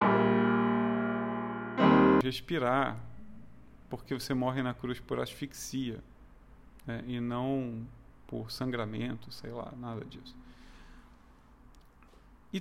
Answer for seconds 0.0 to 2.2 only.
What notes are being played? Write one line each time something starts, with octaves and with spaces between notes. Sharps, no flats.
A#1 A#2 G3 A#3
D#2 D#3 G3 C4